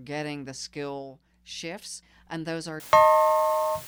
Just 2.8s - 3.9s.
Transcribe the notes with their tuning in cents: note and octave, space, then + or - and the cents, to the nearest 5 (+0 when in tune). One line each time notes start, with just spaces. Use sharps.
D#5 +0 A5 +35 C6 +45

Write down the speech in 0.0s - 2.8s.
getting the skill shifts, and those are